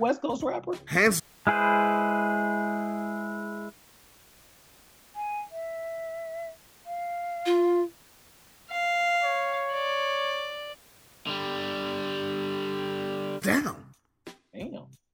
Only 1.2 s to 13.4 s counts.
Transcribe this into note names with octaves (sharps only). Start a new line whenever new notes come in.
G#3 E4 G#4 B4 C5
G#5
E5
F5
F4
F5
C#5
D5
D3 G3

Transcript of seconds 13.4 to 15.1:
down, Damn.